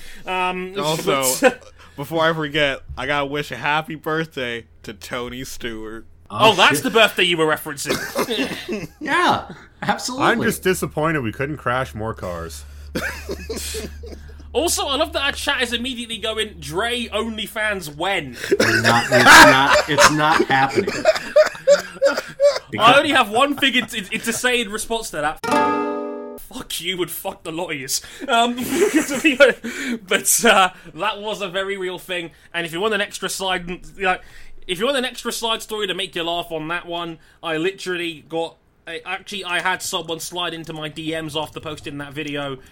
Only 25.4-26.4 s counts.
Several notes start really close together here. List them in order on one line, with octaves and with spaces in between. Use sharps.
A#4 B3 D4 G#4